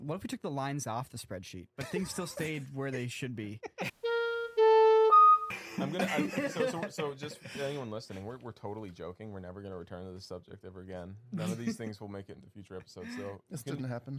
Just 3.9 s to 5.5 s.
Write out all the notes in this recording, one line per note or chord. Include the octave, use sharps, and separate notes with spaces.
A#4
A4
D#6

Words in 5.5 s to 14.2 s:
I'm gonna. I, so, so, so, just anyone listening, we're, we're totally joking. We're never gonna return to this subject ever again. None of these things will make it into future episodes. So This you can- didn't happen.